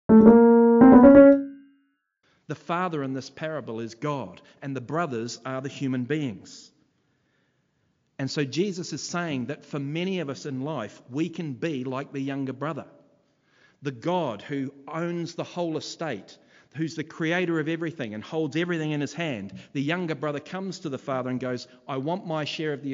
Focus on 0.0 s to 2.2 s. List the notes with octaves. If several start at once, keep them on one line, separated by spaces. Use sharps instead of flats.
A3
A3
A#3
C4
B3
C#4
C#4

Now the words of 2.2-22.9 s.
The father in this parable is God, and the brothers are the human beings. And so Jesus is saying that for many of us in life, we can be like the younger brother. The God who owns the whole estate, who's the creator of everything and holds everything in his hand. The younger brother comes to the father and goes, I want my share of the